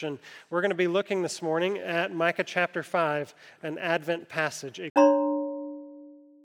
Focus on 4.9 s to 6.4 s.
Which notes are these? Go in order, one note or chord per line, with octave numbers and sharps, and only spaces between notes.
D4 C#5 A#5 C6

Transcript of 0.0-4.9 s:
And we're going to be looking this morning at Micah chapter 5, an Advent passage, a